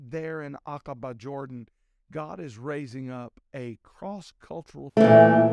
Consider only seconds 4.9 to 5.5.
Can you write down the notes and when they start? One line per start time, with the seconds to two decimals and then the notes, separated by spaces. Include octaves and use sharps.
4.97 A3
5.00 E3
5.04 A#2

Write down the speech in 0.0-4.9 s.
there in Aqaba, Jordan. God is raising up a cross-cultural